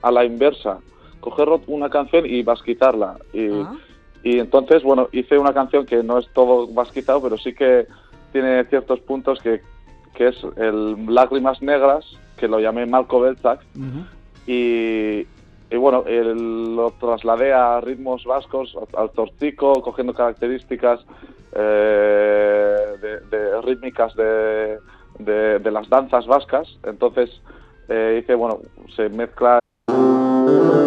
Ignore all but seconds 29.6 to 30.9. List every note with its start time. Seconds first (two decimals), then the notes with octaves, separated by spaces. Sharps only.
29.88 A#2
29.92 C3
30.46 D3
30.58 E3
30.70 D3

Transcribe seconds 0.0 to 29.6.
a la inversa? Coger una canción y vasquitarla. Y, Ah. y entonces, bueno, hice una canción que no es todo vasquitado, pero sí que tiene ciertos puntos que, que es el Lágrimas Negras, que lo llamé Malco Belzak, Ujú. Y, y bueno, lo trasladé a ritmos vascos, al torcico, cogiendo características eh, de, rítmicas de, de- las danzas vascas. Entonces eh, hice, bueno, se mezcla